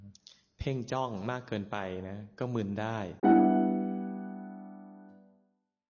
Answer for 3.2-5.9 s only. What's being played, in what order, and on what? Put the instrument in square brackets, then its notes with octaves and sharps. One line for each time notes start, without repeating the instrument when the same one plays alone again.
[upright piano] G3 B3 D4 E4 F#5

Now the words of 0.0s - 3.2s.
เพ่งจ้องมากเกินไปนะก็มึนได้